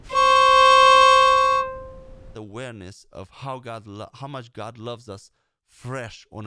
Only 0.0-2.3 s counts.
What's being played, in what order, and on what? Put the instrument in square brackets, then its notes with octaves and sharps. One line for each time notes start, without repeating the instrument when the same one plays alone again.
[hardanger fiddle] C5 [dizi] C#6